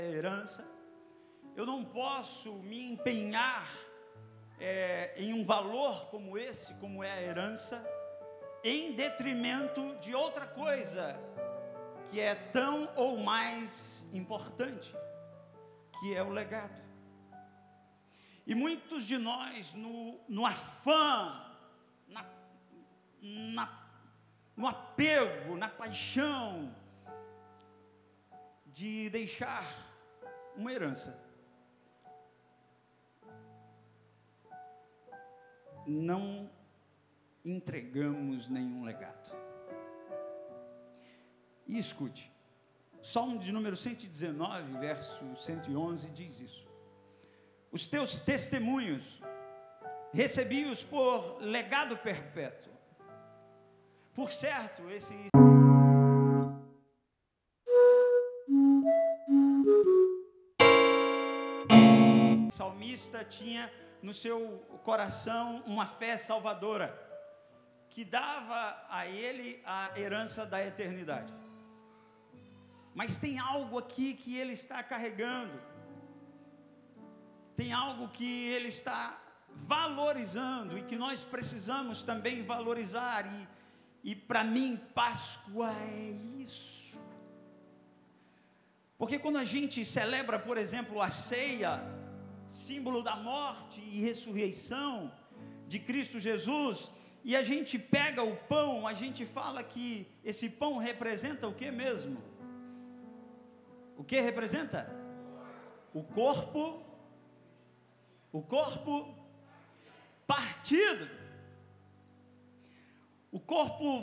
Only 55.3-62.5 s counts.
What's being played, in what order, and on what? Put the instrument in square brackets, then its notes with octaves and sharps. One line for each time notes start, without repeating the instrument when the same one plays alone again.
[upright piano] C#3 B3
[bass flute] B4
C#4
E5
C#4
G#4
F#4
[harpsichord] C#4 E4 A#4 C5
A#2 C#3 A3